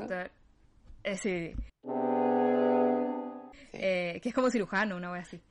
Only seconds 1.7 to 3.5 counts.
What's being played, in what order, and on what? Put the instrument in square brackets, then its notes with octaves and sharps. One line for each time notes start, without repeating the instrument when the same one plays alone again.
[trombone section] C3 B3 D4 G#4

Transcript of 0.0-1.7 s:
doctor. eh, sí,